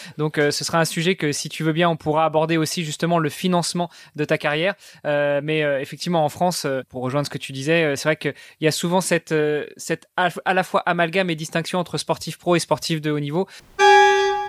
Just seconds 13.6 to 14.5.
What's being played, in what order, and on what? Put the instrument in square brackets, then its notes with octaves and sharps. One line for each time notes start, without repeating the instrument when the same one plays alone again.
[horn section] G4 [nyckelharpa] G#5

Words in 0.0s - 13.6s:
Donc euh, ce sera un sujet que si tu veux bien on pourra aborder aussi justement le financement de ta carrière. mais effectivement en France, pour rejoindre ce que tu disais, c'est vrai qu'il y a souvent cette cette à la fois amalgame et distinction entre sportif pro et sportif de haut niveau.